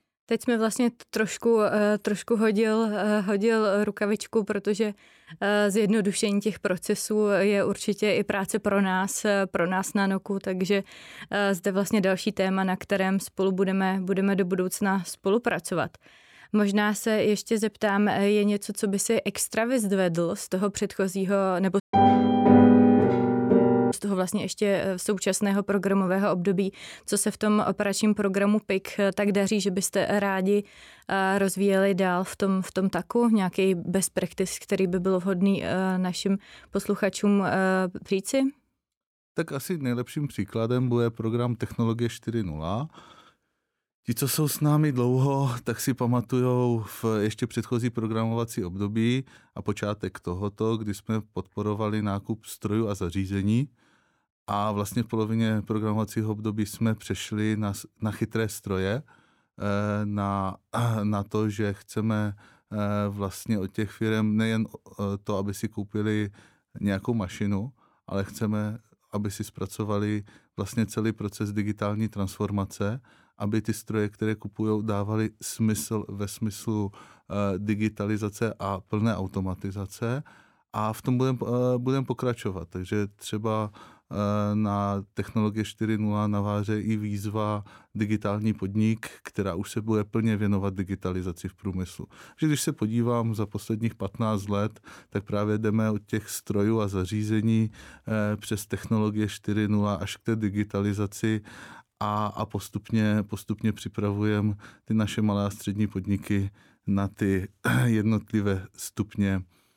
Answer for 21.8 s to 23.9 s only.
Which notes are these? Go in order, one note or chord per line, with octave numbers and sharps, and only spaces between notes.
G#2 G3 B3 G5
G#2 G3 B3
B2 G3 A#3
B2 G3 A#3